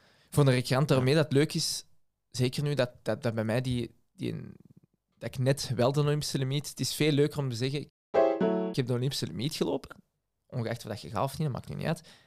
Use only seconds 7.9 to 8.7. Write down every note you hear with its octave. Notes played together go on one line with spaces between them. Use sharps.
E4 G4 G#4 C5 C#5 E5
F#3 A3 E4